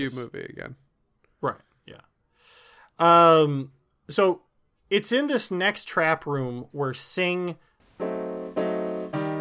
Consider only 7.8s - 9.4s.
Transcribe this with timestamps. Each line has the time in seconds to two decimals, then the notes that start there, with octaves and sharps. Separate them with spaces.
8.00 F#3 A3 C4 D#4
8.56 F#3 A3 C4 D#4
9.13 D#3 G3 D#4 G4